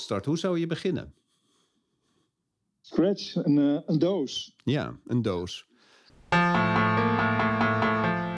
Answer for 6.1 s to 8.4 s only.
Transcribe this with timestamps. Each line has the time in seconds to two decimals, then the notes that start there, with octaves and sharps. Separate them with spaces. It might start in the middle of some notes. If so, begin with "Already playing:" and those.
6.32 F3
6.55 A2
6.76 A2
6.97 A#3
7.19 A2
7.39 A2
7.61 A2
7.82 A2
8.04 F3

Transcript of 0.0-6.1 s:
starten, hoe zou je beginnen? Scratch, een, uh, een doos. Ja, een doos.